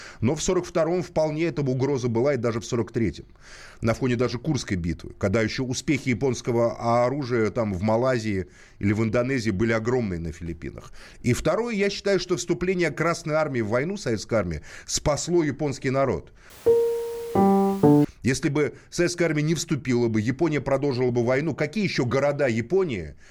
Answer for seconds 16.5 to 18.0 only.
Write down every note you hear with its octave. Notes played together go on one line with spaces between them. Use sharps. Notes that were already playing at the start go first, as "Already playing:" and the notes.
A#4
G3
D3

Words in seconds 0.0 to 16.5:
но в 42-м вполне эта угроза была, и даже в 43-м, на фоне даже Курской битвы, когда еще успехи японского оружия там в Малайзии или в Индонезии были огромные на Филиппинах. И второе, я считаю, что вступление Красной армии в войну, советской армии, спасло японский народ.